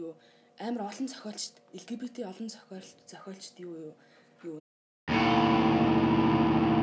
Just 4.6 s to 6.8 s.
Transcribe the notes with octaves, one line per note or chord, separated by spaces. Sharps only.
D#2 A2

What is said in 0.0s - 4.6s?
юу амар олон зохиолчд LGBT олон зохиолч зохиолчд юу юу юу